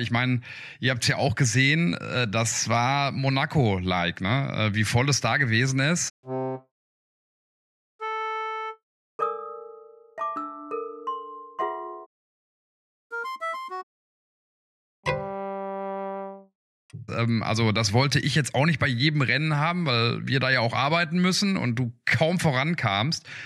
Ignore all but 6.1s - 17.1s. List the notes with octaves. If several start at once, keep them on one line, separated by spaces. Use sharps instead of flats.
C3
A4
A4 A#4 D5 G#5 D#6 E6
E5 A5 D6
D4 E6
A4 A#4
C6
F4 G#4 B4 E5 F#5 C6
A#4
C6
E5
C6
F#4
G3 B4 C5 B5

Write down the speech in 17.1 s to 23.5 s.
Ähm, also das wollte ich jetzt auch nicht bei jedem Rennen haben, weil wir da ja auch arbeiten müssen und du kaum vorankamst.